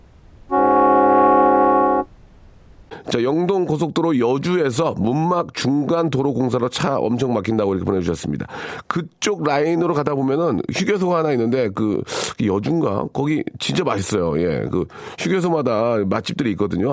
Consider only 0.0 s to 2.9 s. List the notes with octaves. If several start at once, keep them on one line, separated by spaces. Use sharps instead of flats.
G#2 C#4 F#4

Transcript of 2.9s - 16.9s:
자 영동 고속도로 여주에서 문막 중간 도로 공사로 차 엄청 막힌다고 이렇게 보내주셨습니다. 그쪽 라인으로 가다 보면은 휴게소가 하나 있는데 그 여주인가 거기 진짜 맛있어요. 예, 그 휴게소마다 맛집들이 있거든요.